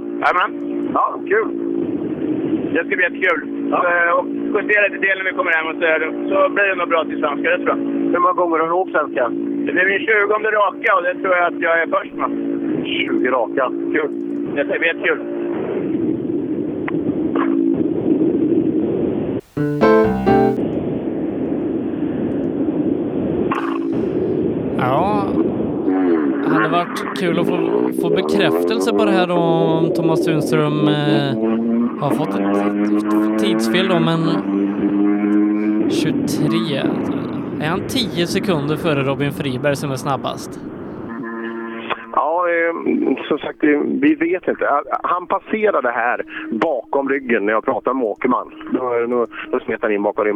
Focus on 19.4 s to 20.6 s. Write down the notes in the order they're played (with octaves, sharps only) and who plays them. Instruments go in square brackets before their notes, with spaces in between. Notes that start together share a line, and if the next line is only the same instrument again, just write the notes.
[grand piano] D3
A3 E4 A4 C5
C2
C3 A3 D4 G4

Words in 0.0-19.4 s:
Jajamän. Ja, kul! Det ska bli jättekul. Eh, Och justera lite del när vi kommer hem och så, det- så blir det nog bra till svenska, det tror jag. Hur många gånger har du åkt svenska? Det blir min 20 raka och det tror jag att jag är först med. 20 raka. Kul! Det ska bli jättekul.